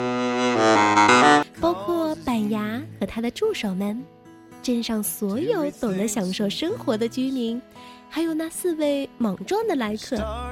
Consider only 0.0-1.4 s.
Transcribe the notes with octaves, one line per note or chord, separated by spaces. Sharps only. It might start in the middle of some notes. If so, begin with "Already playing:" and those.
Already playing: B2
A2
G#2
G#2
B2
D3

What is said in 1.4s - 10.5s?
包括板牙和他的助手们。镇上所有懂得享受生活的居民，还有那四位莽撞的来客，